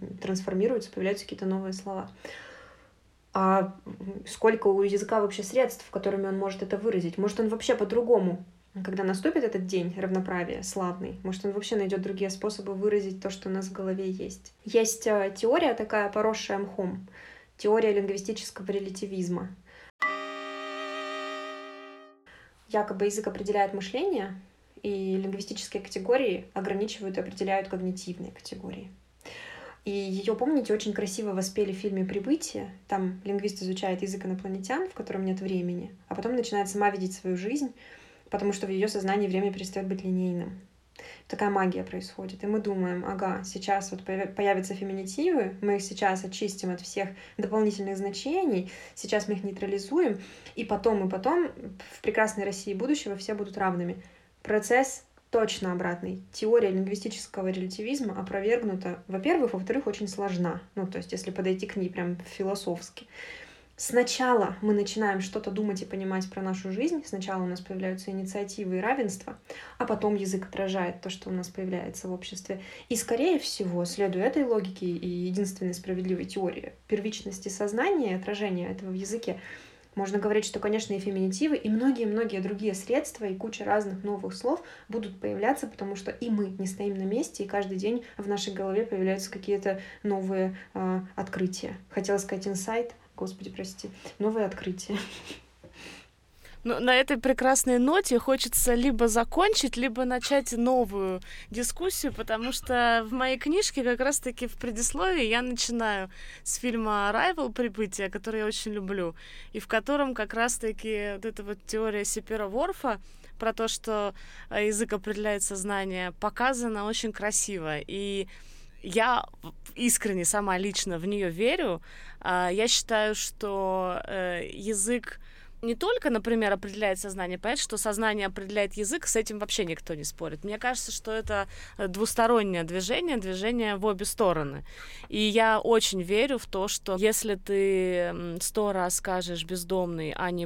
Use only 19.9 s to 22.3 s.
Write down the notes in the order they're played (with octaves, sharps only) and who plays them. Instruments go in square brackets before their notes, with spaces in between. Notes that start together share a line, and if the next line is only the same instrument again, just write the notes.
[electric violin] C#4 G4 [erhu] D#5 [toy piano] D6 [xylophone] B6